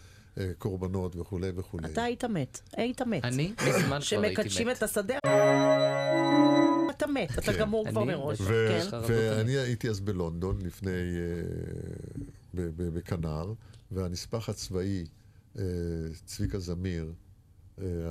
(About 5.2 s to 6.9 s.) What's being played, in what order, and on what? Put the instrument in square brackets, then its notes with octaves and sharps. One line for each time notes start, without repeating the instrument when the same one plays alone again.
[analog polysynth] C#3 B6 [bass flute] D#5
[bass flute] E4
[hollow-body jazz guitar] D4